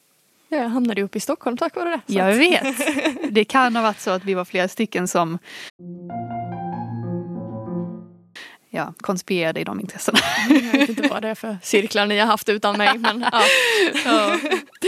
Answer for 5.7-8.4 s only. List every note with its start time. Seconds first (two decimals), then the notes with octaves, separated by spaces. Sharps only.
5.79 F3
5.94 F3
6.10 A#2 F5
6.26 A#2 F5
6.41 F3
6.52 F3 G5
6.72 A#2 G#5
6.88 A#2
7.03 F3
7.19 F3
7.35 A2
7.50 A2
7.66 F3